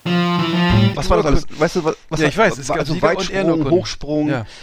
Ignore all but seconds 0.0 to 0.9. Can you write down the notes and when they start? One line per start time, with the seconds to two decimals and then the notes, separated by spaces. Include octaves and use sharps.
0.07 F3
0.39 E3
0.54 F3
0.70 A2 G3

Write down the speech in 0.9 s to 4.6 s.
Was war das alles? Weißt du, was, was Ja, ich weiß, es war, gab also Sieger- und Weitsprung. Hochsprung, Ja.